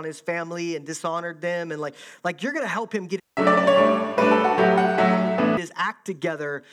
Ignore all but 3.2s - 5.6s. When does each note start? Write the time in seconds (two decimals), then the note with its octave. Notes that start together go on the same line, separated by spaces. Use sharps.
3.37 C#3 F#3 A3 D4 E5
3.47 D5
3.57 D5
3.67 C#5
3.77 A2 G3 D4
4.17 A2 G3 D4 B4
4.31 A4
4.44 F#4
4.58 A2 F#3 A3 G4
4.78 F#5
4.98 A2 F#3 A3 E5
5.38 A2 E3 B3 D4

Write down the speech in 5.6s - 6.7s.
his act together